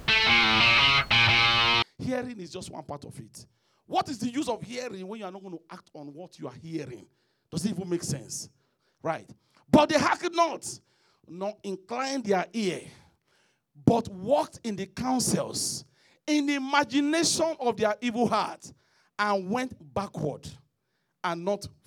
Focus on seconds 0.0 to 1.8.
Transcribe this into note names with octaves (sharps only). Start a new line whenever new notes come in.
A3
A#2
A2
A#2
C#3
A#2
A#2